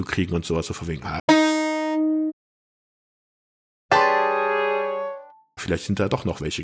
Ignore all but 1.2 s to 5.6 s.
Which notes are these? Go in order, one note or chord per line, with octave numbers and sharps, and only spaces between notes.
D#4
G3 D4 G4 G#4 B4 C#5 A5 C6